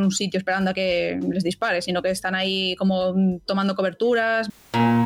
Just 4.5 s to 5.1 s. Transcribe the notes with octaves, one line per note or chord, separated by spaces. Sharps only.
A#2